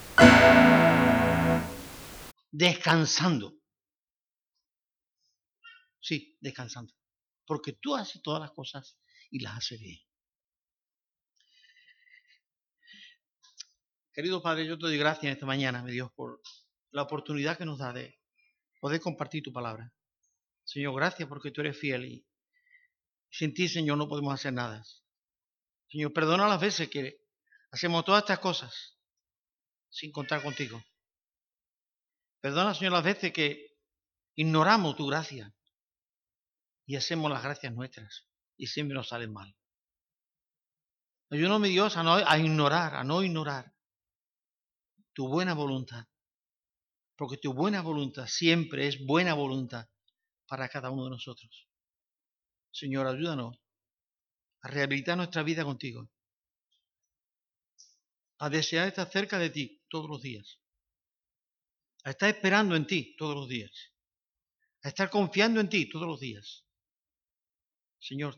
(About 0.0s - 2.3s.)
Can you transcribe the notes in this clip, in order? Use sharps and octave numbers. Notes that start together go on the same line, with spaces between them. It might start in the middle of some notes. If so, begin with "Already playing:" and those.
A1 E2 E5 F#6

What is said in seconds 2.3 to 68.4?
descansando Sí, descansando. Porque tú haces todas las cosas y las haces bien. Querido Padre, yo te doy gracias esta mañana, mi Dios, por la oportunidad que nos da de poder compartir tu palabra. Señor, gracias porque tú eres fiel y sin ti, Señor, no podemos hacer nada. Señor, perdona las veces que hacemos todas estas cosas sin contar contigo. Perdona, Señor, las veces que ignoramos tu gracia y hacemos las gracias nuestras y siempre nos salen mal. Ayúdame Dios a, no, a ignorar, a no ignorar tu buena voluntad, porque tu buena voluntad siempre es buena voluntad para cada uno de nosotros. Señor, ayúdanos a rehabilitar nuestra vida contigo, a desear estar cerca de ti todos los días, a estar esperando en ti todos los días, a estar confiando en ti todos los días. Señor,